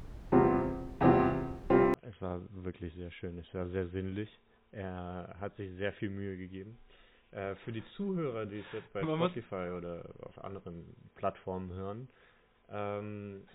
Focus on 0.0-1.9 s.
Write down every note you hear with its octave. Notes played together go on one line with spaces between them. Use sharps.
E2 C3 G3 C4 F4
E2 C3 G3 C4 F4
C3 G3 C4 F4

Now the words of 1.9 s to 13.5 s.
es war wirklich sehr schön. Es war sehr sinnlich. Er hat sich sehr viel Mühe gegeben. Äh, für die Zuhörer, die es jetzt bei Man Spotify oder auf anderen Plattformen hören, ähm,